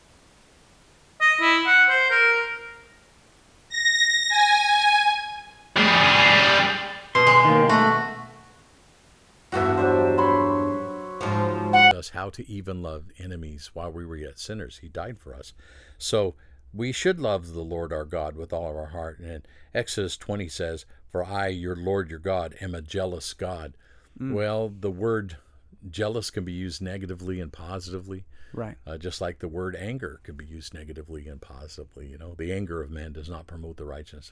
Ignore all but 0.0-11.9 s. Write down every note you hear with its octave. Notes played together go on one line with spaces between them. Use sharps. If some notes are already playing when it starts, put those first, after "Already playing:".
D#5
E4
F#5
C5
A#4
A#6
G#5
G3 G#4
B2 C6
G#3
D#3 A#3
A3 F#4
E2 G2 B3 F#4 E5
F#3 D4 C5
C#5 B5 C6
G#2 F3
F#5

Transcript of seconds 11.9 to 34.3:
us how to even love enemies while we were yet sinners. He died for us. So we should love the Lord our God with all of our heart. And Exodus 20 says, For I, your Lord your God, am a jealous God. Mm. Well, the word jealous can be used negatively and positively. Right. Uh, just like the word anger can be used negatively and positively. You know, the anger of man does not promote the righteousness